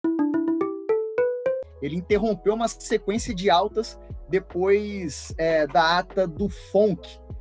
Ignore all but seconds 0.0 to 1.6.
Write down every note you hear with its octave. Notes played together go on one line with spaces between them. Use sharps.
E4
D4
E4
E4
G4
A4
B4
C5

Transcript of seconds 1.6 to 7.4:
ele interrompeu uma sequência de altas depois é, da ata do FONC.